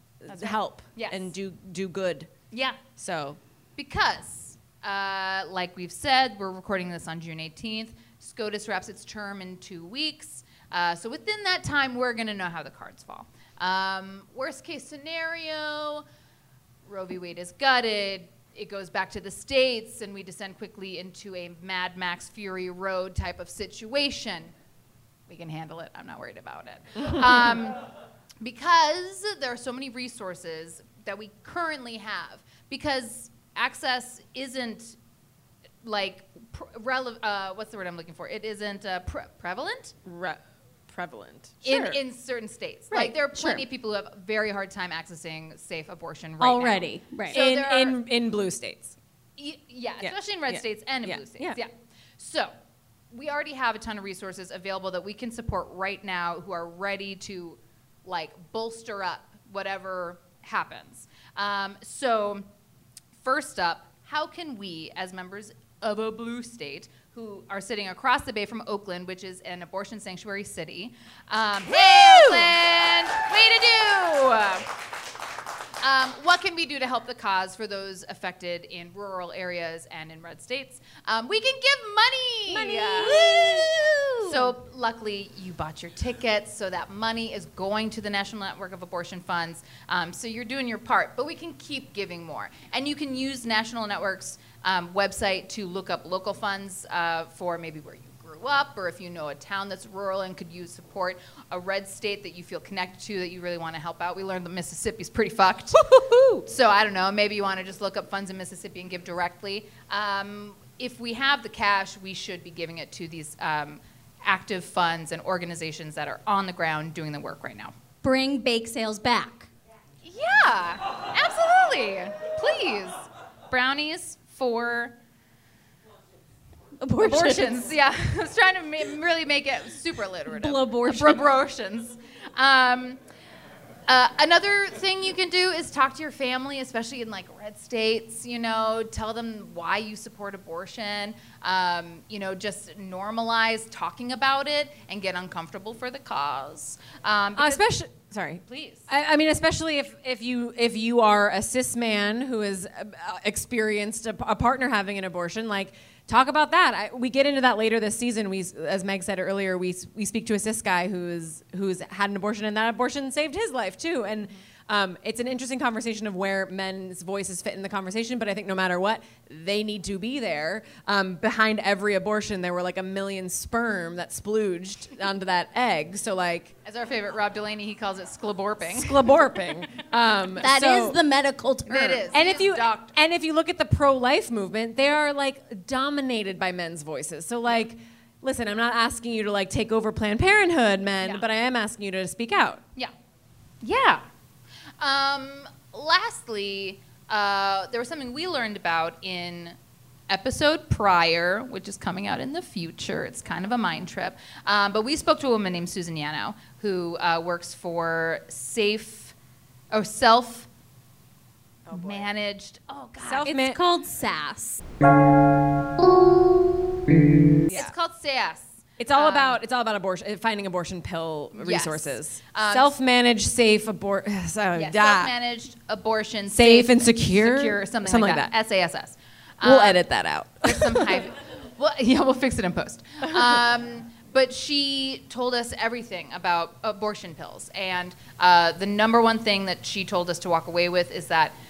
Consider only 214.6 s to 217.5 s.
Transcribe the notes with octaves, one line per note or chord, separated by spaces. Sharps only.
D3 C#5 F5 G#5
F4 F#4
D3 E3